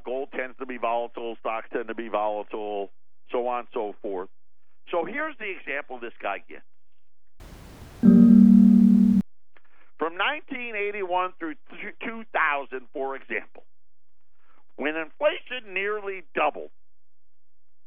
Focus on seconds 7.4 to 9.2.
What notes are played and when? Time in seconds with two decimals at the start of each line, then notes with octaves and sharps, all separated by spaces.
8.03 F#3 G3 A#3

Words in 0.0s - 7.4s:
Gold tends to be volatile, stocks tend to be volatile, so on and so forth. So here's the example this guy gets.